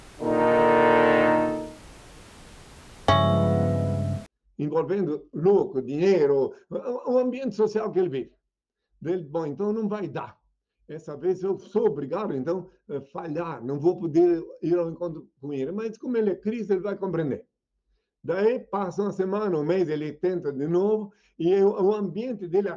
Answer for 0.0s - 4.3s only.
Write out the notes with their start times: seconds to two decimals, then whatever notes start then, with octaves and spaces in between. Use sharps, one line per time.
0.20 A#2 D3 D#3 D#4 A4
3.08 G2 C#3 F3 G#3 B3 C#4 E5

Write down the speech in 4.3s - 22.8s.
envolvendo lucro, dinheiro, o ambiente social que ele vive. Dele, bom, então não vai dar. Essa vez eu sou obrigado, então, a falhar, não vou poder ir ao encontro com ele. Mas como ele é Cristo, ele vai compreender. Daí passa uma semana, um mês, ele tenta de novo, e o ambiente dele, a